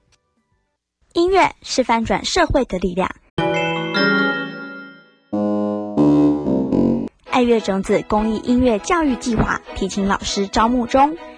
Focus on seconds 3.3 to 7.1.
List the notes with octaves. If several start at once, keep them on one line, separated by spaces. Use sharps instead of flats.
E3 F#4 B4 D5 G#5 G7
C#5 C7 E7
A3 C#6
G3 C#4 G4 G#4 F6 A#6 G7
C#4 B4
G#2
D2
C2
F#1